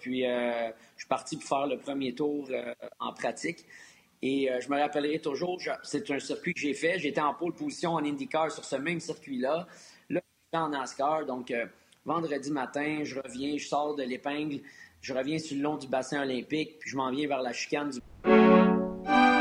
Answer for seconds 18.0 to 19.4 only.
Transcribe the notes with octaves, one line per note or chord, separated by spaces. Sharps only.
F#3 A3 C#4
B3 D4 G5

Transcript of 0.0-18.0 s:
puis je suis parti pour faire le premier tour en pratique. Et euh, je me rappellerai toujours, c'est un circuit que j'ai fait. J'étais en pole position en IndyCar sur ce même circuit-là. Là, je suis en NASCAR. Donc, euh, vendredi matin, je reviens, je sors de l'épingle, je reviens sur le long du bassin olympique, puis je m'en viens vers la chicane du